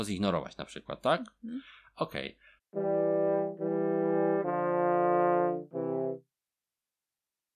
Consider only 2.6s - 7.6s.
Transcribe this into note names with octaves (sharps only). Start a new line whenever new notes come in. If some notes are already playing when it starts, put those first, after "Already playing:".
E3 G3
E3 G3
D3 F3
C3 E3